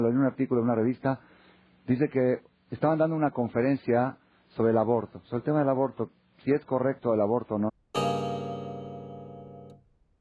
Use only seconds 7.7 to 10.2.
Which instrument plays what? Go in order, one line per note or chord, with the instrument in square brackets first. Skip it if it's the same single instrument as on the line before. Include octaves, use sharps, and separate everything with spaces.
[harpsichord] G2 C#3 A#3 C#4 D#5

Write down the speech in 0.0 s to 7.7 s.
leí en un artículo de una revista, dice que estaban dando una conferencia sobre el aborto, sobre el tema del aborto, si es correcto el aborto o no,